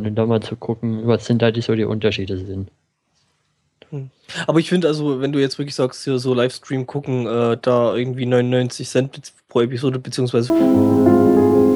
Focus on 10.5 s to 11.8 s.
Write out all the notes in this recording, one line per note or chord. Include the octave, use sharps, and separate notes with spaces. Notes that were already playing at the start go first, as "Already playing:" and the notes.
Already playing: E4
G#3 C4
G#2
G#3 C4
G#2 F4
G#3 C4
G#2 G#4
G#3 C4